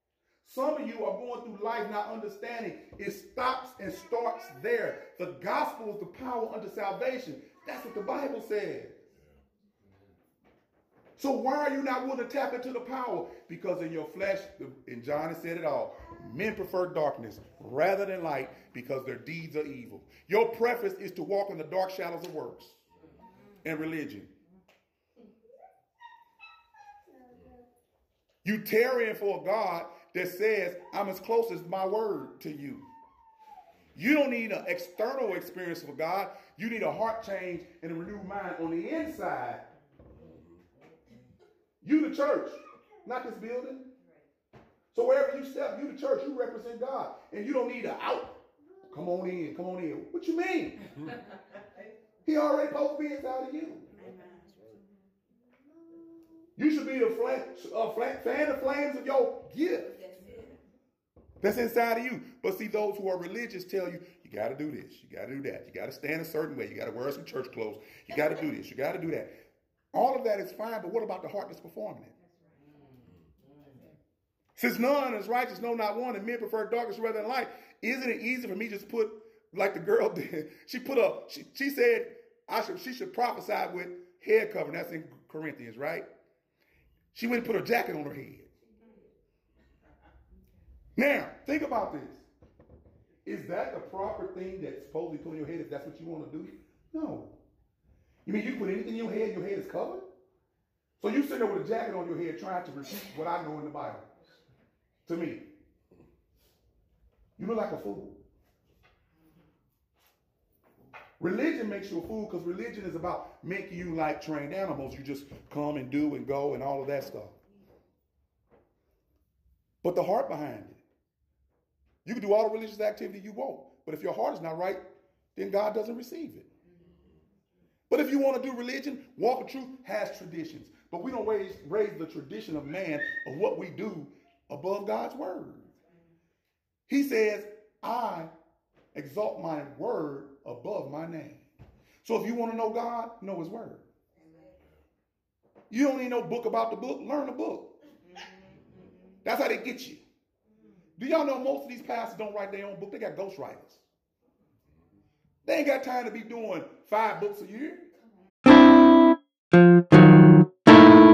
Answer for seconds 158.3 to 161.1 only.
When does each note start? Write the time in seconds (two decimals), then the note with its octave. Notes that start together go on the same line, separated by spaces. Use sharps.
158.46 C4 D4 E4
159.53 F3
159.92 D#3 F3 F#3
160.67 A3 A#3 D#4 E4 A4